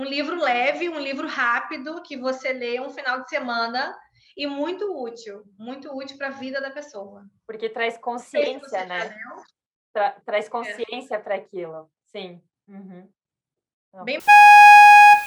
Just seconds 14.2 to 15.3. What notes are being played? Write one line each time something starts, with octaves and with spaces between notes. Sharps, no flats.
G#5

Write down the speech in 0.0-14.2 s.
um livro leve, um livro rápido que você lê um final de semana e muito útil, muito útil para a vida da pessoa. Porque traz consciência, né? Tra traz consciência é. para aquilo. Sim. Uhum. Bem